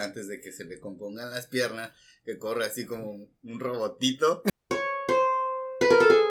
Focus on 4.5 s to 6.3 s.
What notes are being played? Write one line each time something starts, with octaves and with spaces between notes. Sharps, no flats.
C#5
C5
B4
A#4
A4
G#4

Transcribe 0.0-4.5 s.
antes de que se le compongan las piernas, que corre así como un robotito,